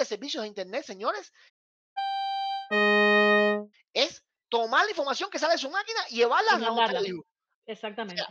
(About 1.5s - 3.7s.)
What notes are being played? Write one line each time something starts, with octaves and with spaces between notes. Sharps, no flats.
G5
G#3 D#5